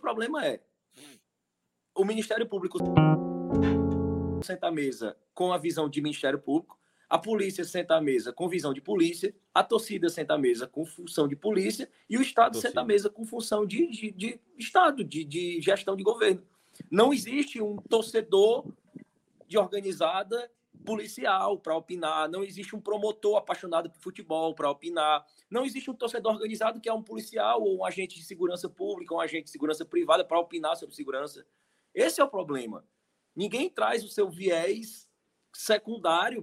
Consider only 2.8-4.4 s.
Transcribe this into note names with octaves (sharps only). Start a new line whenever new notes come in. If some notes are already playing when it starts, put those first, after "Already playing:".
Already playing: F3 C4 F#4 A#4 C#5
D#3
F2 C#3 A3 C#4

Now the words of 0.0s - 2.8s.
problema é o Ministério Público